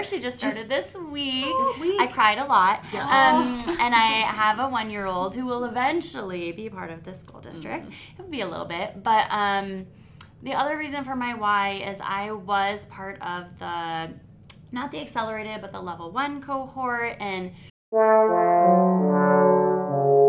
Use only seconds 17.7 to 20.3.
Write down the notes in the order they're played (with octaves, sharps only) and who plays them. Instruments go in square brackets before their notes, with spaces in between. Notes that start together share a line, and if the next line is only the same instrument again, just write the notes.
[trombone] A3
F3
[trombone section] F#3
[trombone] D3
[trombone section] C#3